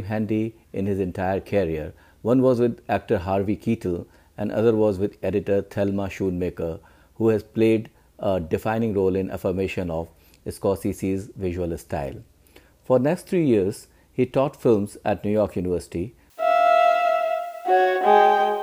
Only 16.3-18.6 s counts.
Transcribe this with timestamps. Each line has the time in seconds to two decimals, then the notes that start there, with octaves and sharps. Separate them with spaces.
16.40 E5 F5
17.67 F#4 C#5
18.04 G#3 G5